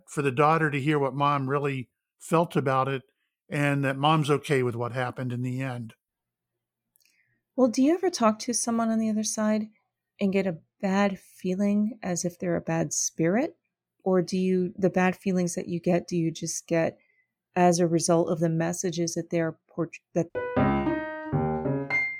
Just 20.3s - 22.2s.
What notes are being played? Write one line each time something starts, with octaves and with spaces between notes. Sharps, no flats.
B4
C#2
D#4
D#2
C#3
C7